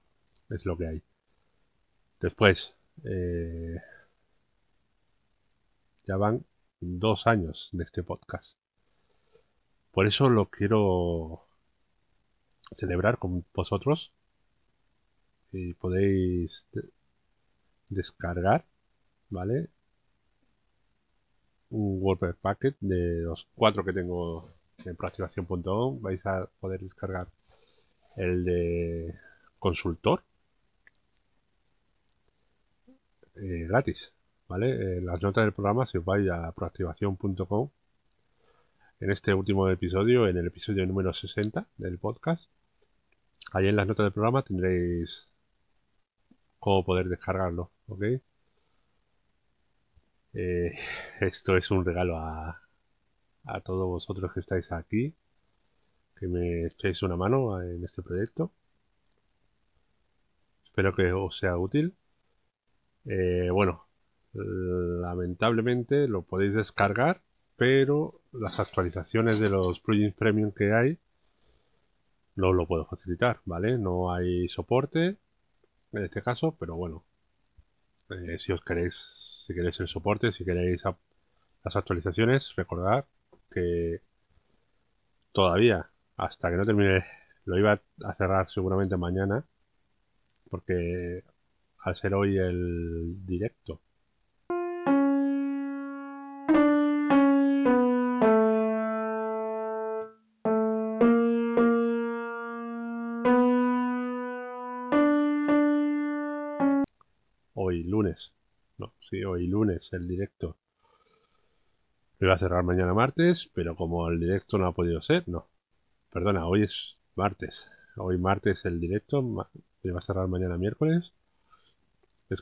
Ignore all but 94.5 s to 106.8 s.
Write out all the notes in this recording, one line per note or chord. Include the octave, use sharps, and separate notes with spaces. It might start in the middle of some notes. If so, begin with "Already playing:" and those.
Already playing: F4
C#4
D#4
D4
C#4
B3
A3
A3
A#3
A#3
B3
D4
D4
C#4